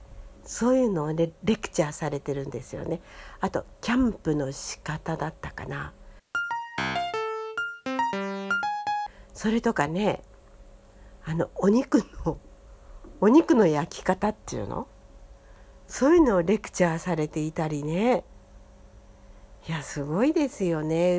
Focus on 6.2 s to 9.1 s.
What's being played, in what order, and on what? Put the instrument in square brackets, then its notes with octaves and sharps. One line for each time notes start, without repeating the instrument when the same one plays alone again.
[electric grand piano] F6
A#5
C2
F5
A4
F6
C4
A#5
G3
F6
G#5
G#5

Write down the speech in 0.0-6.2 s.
そういうのをねレクチャーされてるんですよね。あとキャンプの仕方だったかな。